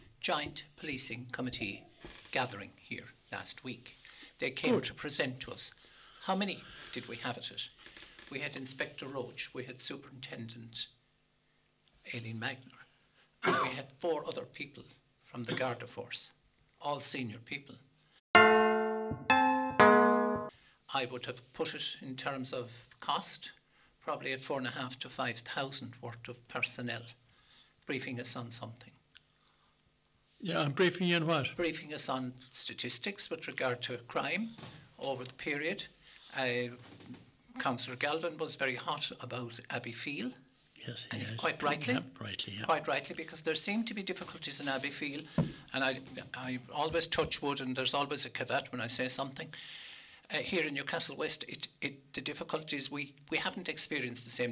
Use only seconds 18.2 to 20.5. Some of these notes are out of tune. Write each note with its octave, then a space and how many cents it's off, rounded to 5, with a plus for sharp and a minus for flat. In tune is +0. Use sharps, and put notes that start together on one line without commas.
A3 -10 F4 +45 F5 +0
C4 +0 A5 -30
G#3 +15 B3 -45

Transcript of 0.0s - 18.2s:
joint policing committee gathering here last week. They came Good. to present to us. How many did we have at it? we had Inspector Roach, we had Superintendent Eileen Magner, we had four other people from the Garda Force, all senior people.